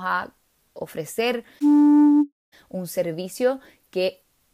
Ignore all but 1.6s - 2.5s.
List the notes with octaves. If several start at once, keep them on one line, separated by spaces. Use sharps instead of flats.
D4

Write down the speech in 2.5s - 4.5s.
un servicio que